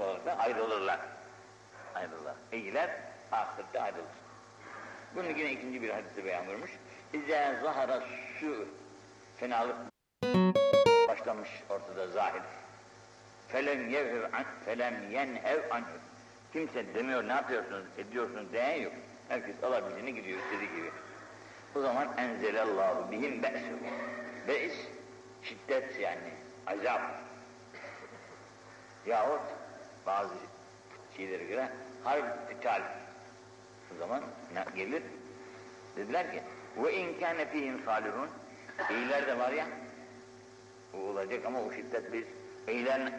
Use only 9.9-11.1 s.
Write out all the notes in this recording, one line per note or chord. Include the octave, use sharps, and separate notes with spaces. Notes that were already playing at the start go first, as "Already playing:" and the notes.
B3
F#3
C#5
C#5
A#4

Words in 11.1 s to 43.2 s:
başlamış ortada zahir. Felem yevhev an, felem yenhev anhu. Kimse demiyor ne yapıyorsunuz, ediyorsunuz diyen yok. Herkes alabildiğini gidiyor istediği gibi. O zaman enzelallahu bihim be'su. Be'is şiddet yani azap. Yahut bazı şeylere göre harp tital. O zaman ne gelir? Dediler ki ve in kâne fîhim salihun iyiler de var ya o olacak ama o şiddet biz eyler,